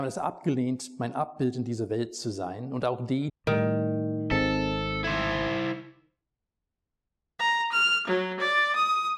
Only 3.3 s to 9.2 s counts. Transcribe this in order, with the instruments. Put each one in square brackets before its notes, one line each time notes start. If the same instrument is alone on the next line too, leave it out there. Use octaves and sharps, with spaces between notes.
[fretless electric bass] A2 G3 [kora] D#3
[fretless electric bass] G#1 G#3 C4 [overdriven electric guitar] A4
[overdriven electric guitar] E4 C5
[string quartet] A#5
F6
F#3
D5
D#6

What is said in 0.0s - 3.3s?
haben es abgelehnt, mein Abbild in dieser Welt zu sein, und auch die,